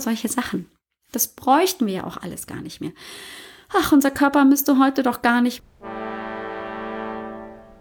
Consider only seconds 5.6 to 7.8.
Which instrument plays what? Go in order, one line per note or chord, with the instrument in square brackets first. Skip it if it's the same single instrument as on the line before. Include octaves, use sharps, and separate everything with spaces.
[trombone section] A2 G3 A3